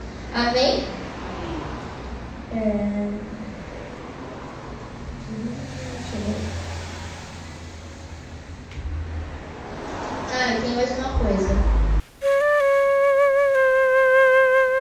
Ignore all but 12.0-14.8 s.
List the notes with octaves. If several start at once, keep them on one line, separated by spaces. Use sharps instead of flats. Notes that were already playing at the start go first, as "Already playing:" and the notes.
C#5
D5
C#5
C5